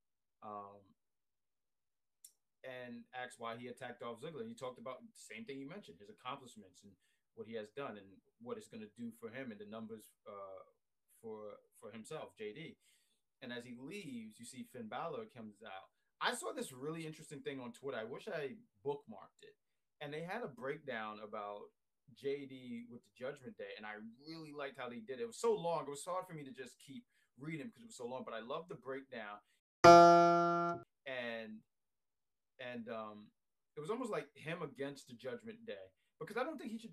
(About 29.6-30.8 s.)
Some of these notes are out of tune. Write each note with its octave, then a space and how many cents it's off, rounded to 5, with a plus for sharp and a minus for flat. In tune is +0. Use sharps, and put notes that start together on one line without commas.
F3 -35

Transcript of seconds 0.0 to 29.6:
um, and asked why he attacked Dolph Ziggler, he talked about the same thing you mentioned, his accomplishments and what he has done and what it's going to do for him and the numbers uh, for for himself, JD. And as he leaves, you see Finn Balor comes out. I saw this really interesting thing on Twitter. I wish I bookmarked it. And they had a breakdown about JD with the Judgment Day, and I really liked how they did it. It was so long; it was hard for me to just keep reading because it was so long. But I loved the breakdown,